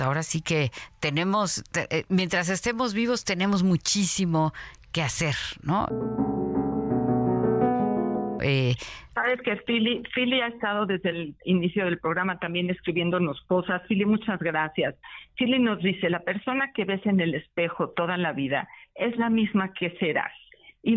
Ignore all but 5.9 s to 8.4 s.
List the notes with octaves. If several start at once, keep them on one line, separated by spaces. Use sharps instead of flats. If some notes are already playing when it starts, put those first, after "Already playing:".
Already playing: C#2 B2 A3
A3
C#2
F#3
C#2
A3
B2
B2
F#3
A3
B3
G#3
F4
B3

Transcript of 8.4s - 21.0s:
Eh, Sabes que Philly, Philly ha estado desde el inicio del programa también escribiéndonos cosas. Philly, muchas gracias. Philly nos dice, la persona que ves en el espejo toda la vida es la misma que serás y